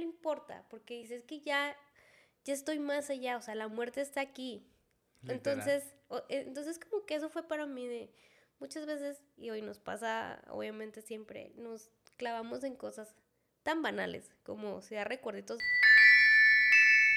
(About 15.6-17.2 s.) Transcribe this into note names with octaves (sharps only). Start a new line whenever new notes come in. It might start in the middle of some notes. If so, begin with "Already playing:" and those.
Already playing: B6
A6 C#7
B6 D7
C#7 E7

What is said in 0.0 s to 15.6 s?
importa, porque dice, es que ya, ya estoy más allá, o sea, la muerte está aquí. Literal. Entonces, o- eh, entonces como que eso fue para mí de muchas veces, y hoy nos pasa, obviamente siempre, nos clavamos en cosas tan banales, como sea recuerditos